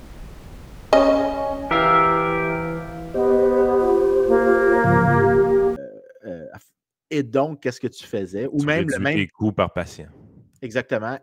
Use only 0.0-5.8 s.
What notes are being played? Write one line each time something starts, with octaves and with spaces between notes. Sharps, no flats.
C#4 D#5
E3 G4 A#4 E5 F5
B3 G4 C5 D#5
F4
A#3
G#2 C#3 F3
G4